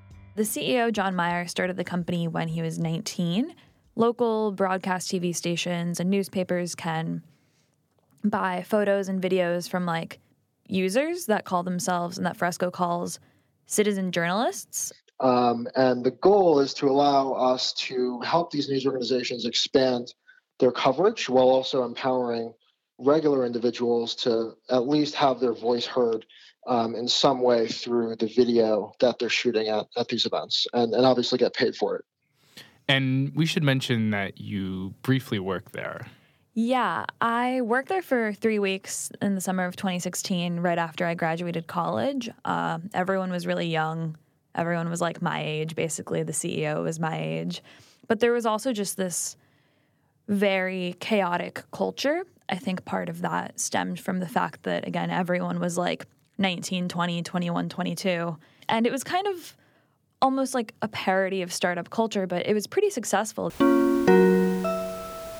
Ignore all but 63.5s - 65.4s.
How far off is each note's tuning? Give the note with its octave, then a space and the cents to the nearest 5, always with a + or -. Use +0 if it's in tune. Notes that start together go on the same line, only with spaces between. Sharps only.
A#3 +0 C#4 +0 F4 +0
F#3 +5 F#4 +0 A#4 +5
E5 +0 E6 +0